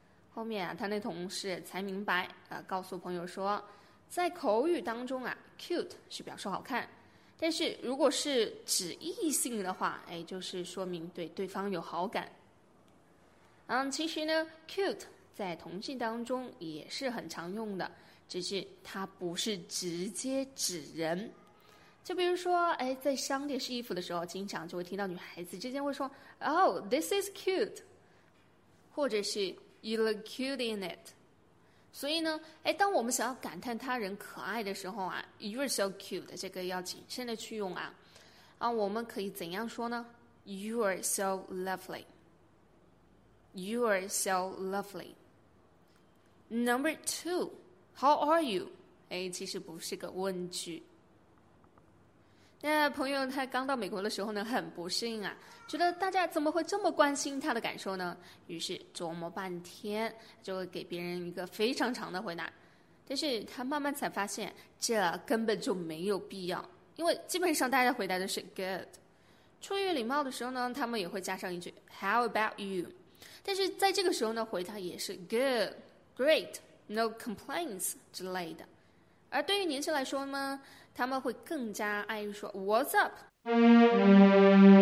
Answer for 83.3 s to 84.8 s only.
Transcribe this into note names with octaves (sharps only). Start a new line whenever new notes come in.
A#3
G3